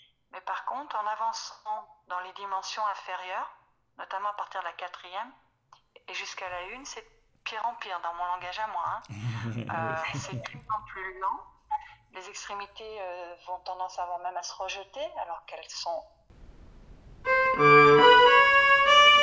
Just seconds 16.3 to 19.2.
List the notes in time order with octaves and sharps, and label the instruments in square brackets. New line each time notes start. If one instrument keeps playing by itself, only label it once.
[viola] C5
D3 D6
B4 B5
C#5
D5